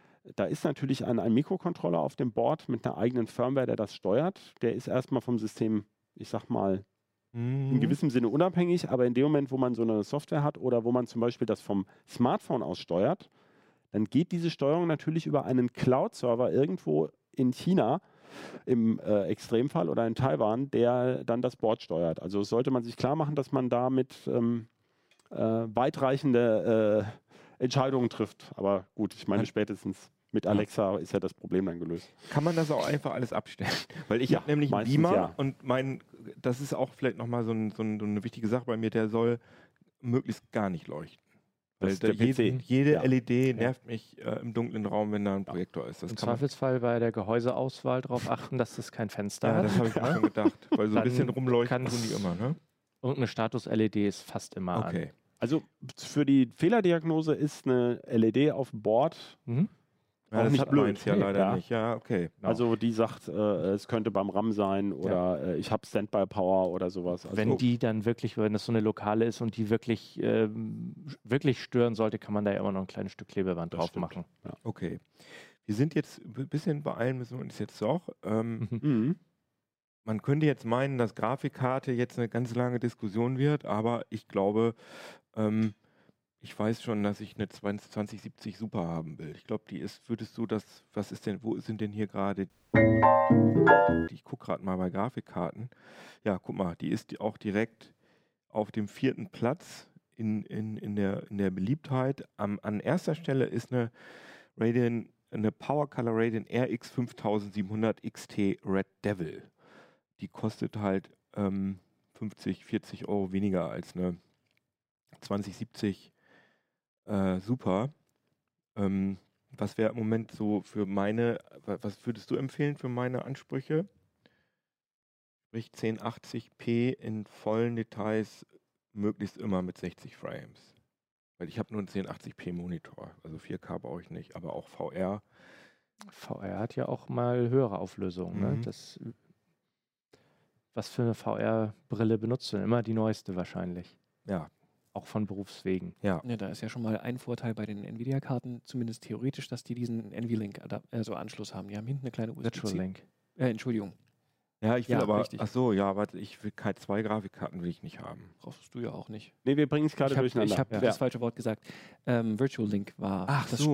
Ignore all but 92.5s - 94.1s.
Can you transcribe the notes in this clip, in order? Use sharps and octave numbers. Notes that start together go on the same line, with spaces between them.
E1 A2 C#5 A#6 C7
C#5 D#5 G5 A5 C6
A2 D3 A#3
E3 G4 G#4
B4 D5 F5 A5 F6 G#6
E2